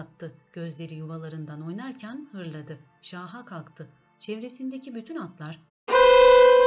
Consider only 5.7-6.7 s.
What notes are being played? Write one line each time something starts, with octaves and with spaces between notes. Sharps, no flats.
B4 C5